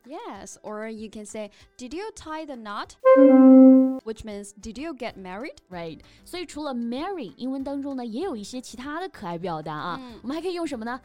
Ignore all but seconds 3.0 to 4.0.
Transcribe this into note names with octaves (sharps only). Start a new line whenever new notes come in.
C5
C#4
C4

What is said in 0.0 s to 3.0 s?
Yes, or you can say Did you tie the knot?